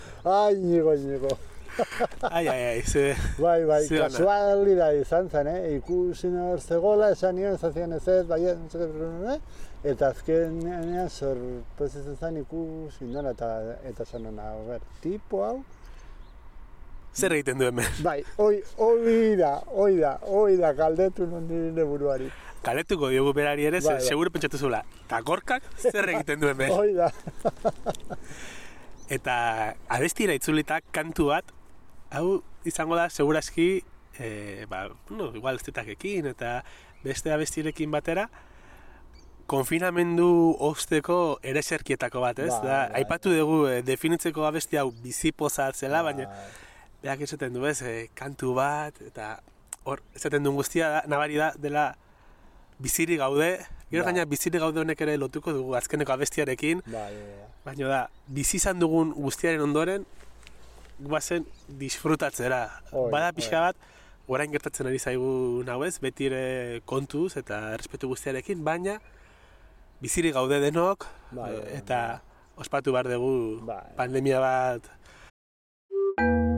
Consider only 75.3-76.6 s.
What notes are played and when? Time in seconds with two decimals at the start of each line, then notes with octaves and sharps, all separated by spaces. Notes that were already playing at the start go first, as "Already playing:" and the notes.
75.92 G4
76.18 E2 A#3 B4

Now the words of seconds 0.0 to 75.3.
Ai, inigo, inigo. ai, ai, ai, ze... Bai, bai, Ze ona. kasualidad izan zen, eh? ikusi nor zegoela, esan nion, ez azien ez ez, bai, eh? eta azkenean sorpresa izan zen ikusi nola, eta, eta esan nona, a ber, tipo hau, Zer egiten du hemen? bai, oi, oi da, oi da, oi da, galdetu non nire buruari, Kaletuko diogu berari ere, Bai, bai. seguro pentsatu zula, takorkak zer egiten du hemen? oi da, Eta abestira itzulita kantu bat, hau izango da seguraski, e, ba, no, igual estetakekin eta beste abestirekin batera, konfinamendu osteko ereserkietako bat, ez? Bai, da, bai. aipatu dugu e, definitzeko abesti hau bizipoza zela, baina Bai. berak esaten du, ez, e, kantu bat, eta hor, esaten duen guztia da, nabari da, dela biziri gaude, gero Bai. gaina biziri gaude honek ere lotuko dugu azkeneko abestiarekin, bai, Baina da, bizi izan dugun guztiaren ondoren, guazen disfrutatzera. Hoi, Bada pixka bat, orain gertatzen ari zaigu hau ez, beti ere kontuz eta respetu guztiarekin, baina bizirik gaude denok, Bai, eh, bai, eta ospatu behar dugu Bai. pandemia bat,